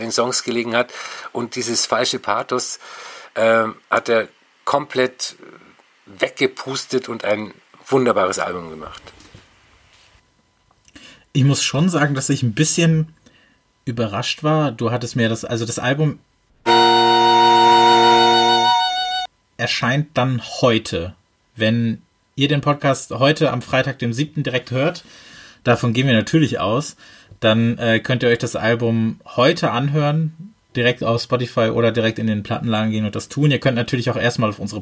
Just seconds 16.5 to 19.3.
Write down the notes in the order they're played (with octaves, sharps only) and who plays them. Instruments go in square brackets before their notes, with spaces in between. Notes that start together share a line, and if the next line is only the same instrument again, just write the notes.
[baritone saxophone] A#2 [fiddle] F#5 [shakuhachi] A#5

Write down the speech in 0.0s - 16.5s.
den Songs gelegen hat und dieses falsche Pathos äh, hat er komplett weggepustet und ein wunderbares Album gemacht. Ich muss schon sagen, dass ich ein bisschen überrascht war. Du hattest mir das, also das Album